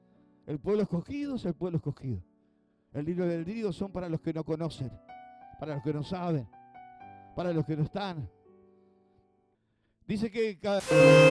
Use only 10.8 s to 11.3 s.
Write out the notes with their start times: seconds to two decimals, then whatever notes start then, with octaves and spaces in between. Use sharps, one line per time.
10.91 D#3 C5
10.99 C#3
11.07 D#3